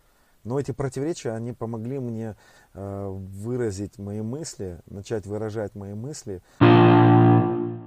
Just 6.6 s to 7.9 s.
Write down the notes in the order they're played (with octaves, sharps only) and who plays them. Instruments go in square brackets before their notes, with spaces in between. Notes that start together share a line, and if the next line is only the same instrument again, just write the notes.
[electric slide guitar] A#2 D4 F4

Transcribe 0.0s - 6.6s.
Но эти противоречия, они помогли мне э, выразить мои мысли, начать выражать мои мысли